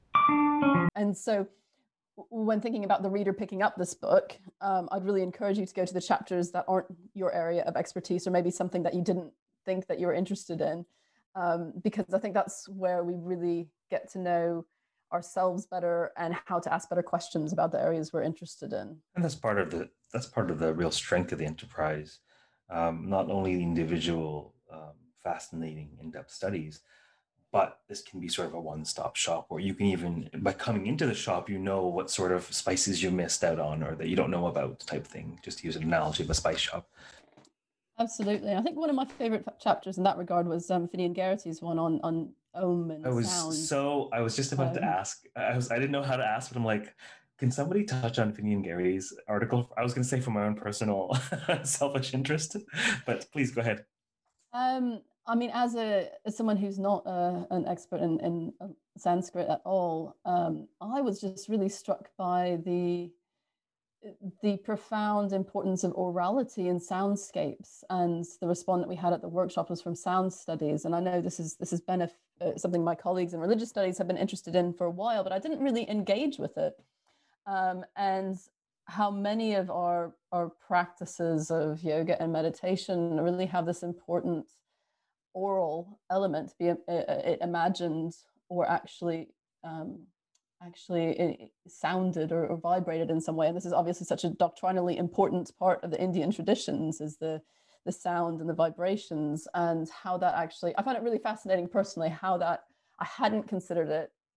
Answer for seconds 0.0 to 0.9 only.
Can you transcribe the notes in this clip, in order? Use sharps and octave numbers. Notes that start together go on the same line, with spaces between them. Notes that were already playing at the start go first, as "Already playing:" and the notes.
D6
D4
C#4
F3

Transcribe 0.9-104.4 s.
And so when thinking about the reader picking up this book, um, I'd really encourage you to go to the chapters that aren't your area of expertise or maybe something that you didn't think that you were interested in, um, because I think that's where we really get to know ourselves better and how to ask better questions about the areas we're interested in. And that's part of the that's part of the real strength of the enterprise. Um, not only the individual um, fascinating in-depth studies, but this can be sort of a one-stop shop where you can even by coming into the shop you know what sort of spices you missed out on or that you don't know about type thing just to use an analogy of a spice shop absolutely i think one of my favorite chapters in that regard was um, Finnian Gerety's one on on ohm and i was sound. so i was just about um, to ask i was i didn't know how to ask but i'm like can somebody touch on Finnian Gerety's article? I was going to say for my own personal selfish interest, but please go ahead. Um, I mean, as a as someone who's not uh, an expert in, in uh, Sanskrit at all, um, I was just really struck by the the profound importance of orality in soundscapes. And the response that we had at the workshop was from sound studies. And I know this is this has been a, uh, something my colleagues in religious studies have been interested in for a while, but I didn't really engage with it. Um, and how many of our our practices of yoga and meditation really have this important oral element be uh, uh, imagined or actually um, actually sounded or, or, vibrated in some way. And this is obviously such a doctrinally important part of the Indian traditions is the the sound and the vibrations and how that actually I find it really fascinating personally how that I hadn't considered it